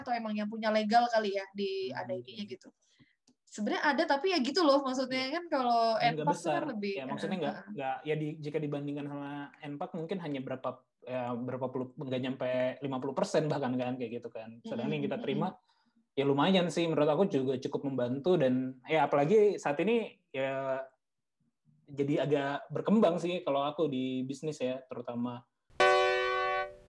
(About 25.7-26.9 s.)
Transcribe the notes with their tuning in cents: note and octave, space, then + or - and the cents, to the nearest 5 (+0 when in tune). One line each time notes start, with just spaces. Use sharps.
F#4 +25 B4 +20 D5 +0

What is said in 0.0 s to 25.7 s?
atau emang yang punya legal kali ya di Hmm. ada ininya gitu sebenarnya ada tapi ya gitu loh maksudnya kan kalau NPAC besar. kan lebih Ya, maksudnya nggak, Heeh. nggak, ya di, jika dibandingkan sama NPAC mungkin hanya berapa, ya, berapa puluh, nggak nyampe 50 persen bahkan kan, kayak gitu kan. Sedangkan yang kita Mm-mm, terima, ya lumayan sih, menurut aku juga cukup membantu, dan ya apalagi saat ini, ya jadi agak berkembang sih kalau aku di bisnis ya, terutama